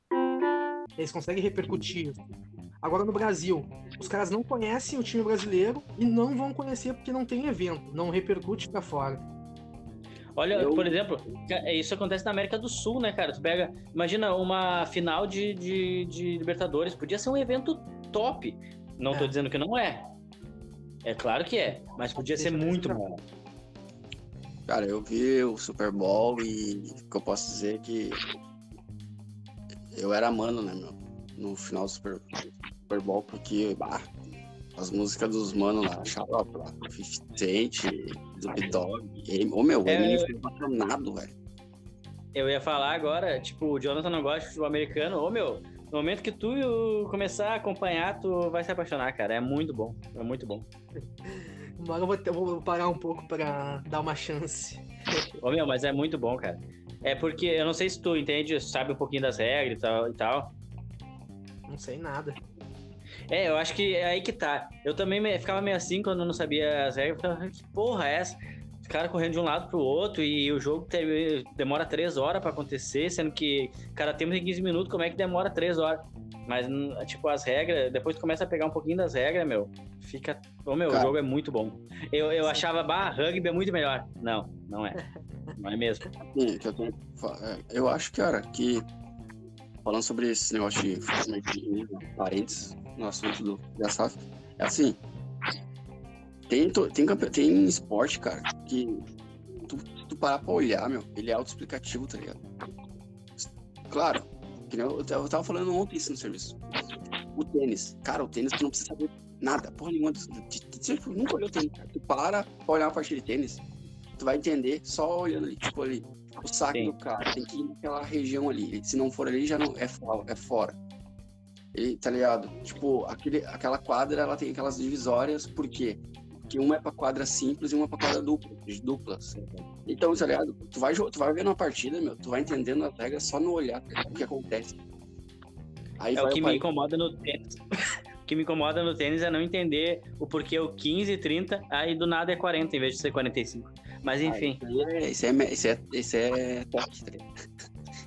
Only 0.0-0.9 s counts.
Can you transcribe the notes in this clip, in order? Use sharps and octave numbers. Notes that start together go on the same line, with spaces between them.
C4 F4
D4 F4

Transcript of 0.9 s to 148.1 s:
Eles conseguem repercutir. Agora no Brasil, os caras não conhecem o time brasileiro e não vão conhecer porque não tem evento, não repercute para fora. Olha, eu... por exemplo, é, isso acontece na América do Sul, né, cara? Tu pega, imagina uma final de, de, de Libertadores, podia ser um evento top. Não é. tô dizendo que não é. É claro que é, mas podia ser muito bom. Cara, eu vi o Super Bowl e o que eu posso dizer é que eu era mano, né, meu? No final do Super, Super Bowl, porque, bah, as músicas dos manos lá, Xarope lá, 50 Cent, Snoop Dogg, ô meu, é, ele foi apaixonado, velho. Eu ia falar agora, tipo, o Jonathan não gosta de futebol americano, ô meu, no momento que tu começar a acompanhar, tu vai se apaixonar, cara, é muito bom, é muito bom. Mas eu vou, eu vou parar um pouco pra dar uma chance. Ô meu, mas é muito bom, cara. É porque, eu não sei se tu entende, sabe um pouquinho das regras e tal, e tal. Não sei nada. É, eu acho que é aí que tá. Eu também me, ficava meio assim quando eu não sabia as regras. Ficava, que porra é essa? Os caras correndo de um lado pro outro e o jogo teve, demora três horas para acontecer, sendo que cada tempo tem 15 minutos, como é que demora três horas? Mas, tipo, as regras, depois tu começa a pegar um pouquinho das regras, meu, fica. Ô, meu, Cara. o jogo é muito bom. Eu, eu achava, bah, rugby é muito melhor. Não, não é. Não é mesmo. Sim, eu, tenho, é, eu acho, cara, que falando sobre esse negócio de de parentes no assunto do da SAF, é assim, tem, tem, tem esporte, cara, que tu, tu parar pra olhar, meu, ele é autoexplicativo, tá ligado? Claro, eu, eu tava falando ontem isso no serviço. O tênis, cara, o tênis tu não precisa saber nada, porra nenhuma. Tu, tu, tu, nunca olhou tênis, cara. Tu para pra olhar uma partida de tênis, tu vai entender só olhando ali, tipo ali, o saco Sim. do cara, tem que ir naquela região ali. Se não for ali, já não é fora. É fora. Ele, tá ligado? Tipo, aquele, aquela quadra, ela tem aquelas divisórias, por quê? Porque uma é pra quadra simples e uma é pra quadra dupla, duplas. Então, tá ligado? Tu vai, tu vai vendo uma partida, meu, tu vai entendendo as regras só no olhar tá o que acontece. Aí é o que me incomoda no tênis. O que me incomoda no tênis é não entender o porquê o 15, 30, aí do nada é 40 em vez de ser 45. Mas enfim. Isso, é, isso, é, isso é toque, tá